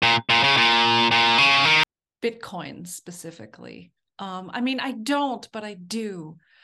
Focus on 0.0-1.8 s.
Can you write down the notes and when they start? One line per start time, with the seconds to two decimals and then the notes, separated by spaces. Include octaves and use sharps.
0.03 A#2
0.30 A#2
0.43 C#3
0.57 A#2
1.11 A#2
1.38 C#3
1.65 D#3